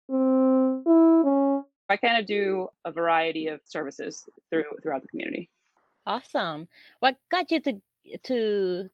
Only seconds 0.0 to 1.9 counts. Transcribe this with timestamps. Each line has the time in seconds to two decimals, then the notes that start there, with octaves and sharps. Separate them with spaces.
0.11 C4
0.86 E4
1.24 C#4